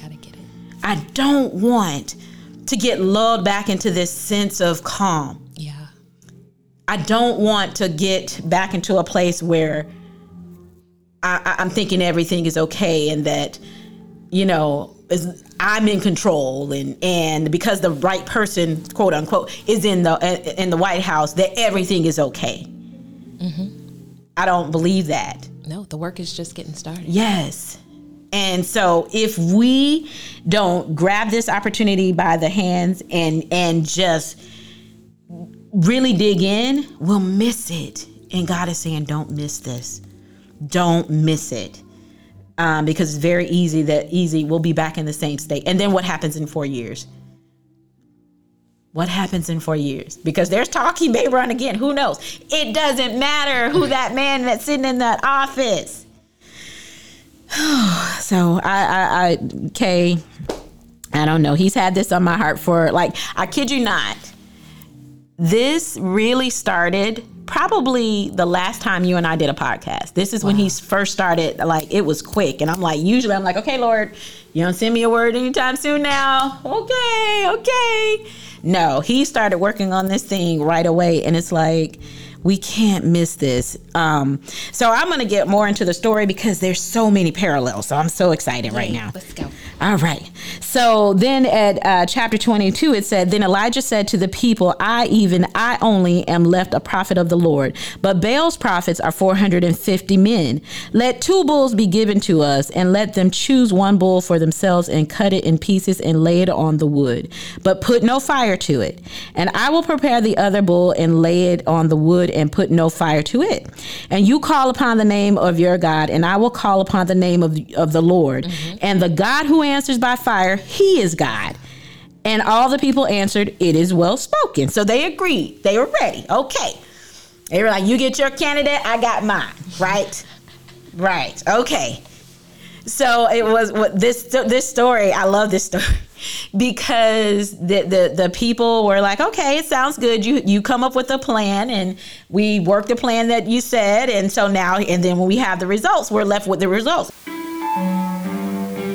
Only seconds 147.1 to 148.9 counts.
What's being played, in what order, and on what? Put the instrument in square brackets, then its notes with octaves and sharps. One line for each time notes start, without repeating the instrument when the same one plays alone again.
[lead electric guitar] E4
A5
F#3
G2
G3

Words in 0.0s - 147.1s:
Gotta get it. I don't want to get lulled back into this sense of calm. Yeah. I don't want to get back into a place where I, am thinking everything is okay and that, you know, I'm in control and and because the right person, quote unquote, is in the in the White House, that everything is okay. Mm-hmm. I don't believe that. No, the work is just getting started. Yes. And so if we don't grab this opportunity by the hands and and just really dig in, we'll miss it. And God is saying, don't miss this. Don't miss it. um, because it's very easy that easy we'll be back in the same state. And then what happens in four years? What happens in four years? Because there's talk he may run again. Who knows? It doesn't matter who that man that's sitting in that office. so I, I, I, Kay, I don't know. He's had this on my heart for like, I kid you not. This really started probably the last time you and I did a podcast. This is wow. when he first started. Like it was quick, and I'm like, usually I'm like, okay, Lord, you don't send me a word anytime soon now. Okay, okay. No, he started working on this thing right away, and it's like we can't miss this. Um, so I'm going to get more into the story because there's so many parallels. So I'm so excited right now. Let's go. All right. So then at uh, chapter 22, it said, Then Elijah said to the people, I even, I only am left a prophet of the Lord, but Baal's prophets are 450 men. Let two bulls be given to us, and let them choose one bull for themselves and cut it in pieces and lay it on the wood, but put no fire to it. And I will prepare the other bull and lay it on the wood and put no fire to it. And you call upon the name of your God, and I will call upon the name of, of the Lord. Mm-hmm. And the God who answers by fire, he is God. And all the people answered, It is well spoken. So they agreed. They were ready. Okay. They were like, You get your candidate, I got mine. Right? right. Okay. So it was what this this story. I love this story because the, the the people were like, okay, it sounds good. You you come up with a plan, and we work the plan that you said, and so now and then when we have the results, we're left with the results.